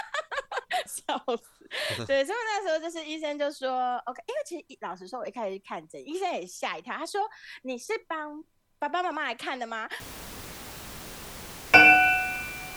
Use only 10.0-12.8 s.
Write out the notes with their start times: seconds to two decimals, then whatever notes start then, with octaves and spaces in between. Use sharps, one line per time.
11.74 F#5 F#6 D7 E7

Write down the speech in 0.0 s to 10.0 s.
笑死！对，所以那时候就是医生就说 OK，因为其实老实说，我一开始看诊，医生也吓一跳，他说 你是帮。爸爸妈妈来看的吗？